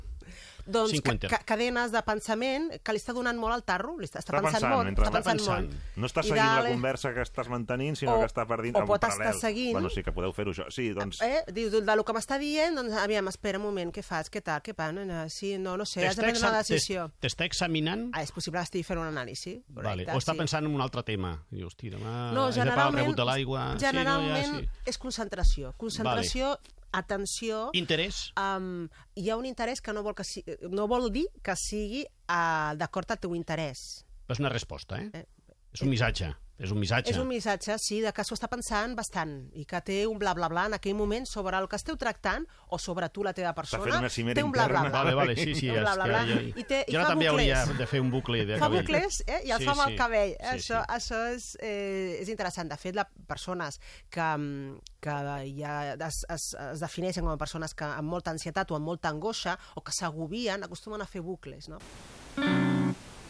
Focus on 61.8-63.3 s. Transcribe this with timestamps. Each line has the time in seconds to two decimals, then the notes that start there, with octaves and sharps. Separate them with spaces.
62.37 C#4
62.42 D4
62.47 F#3
62.51 C3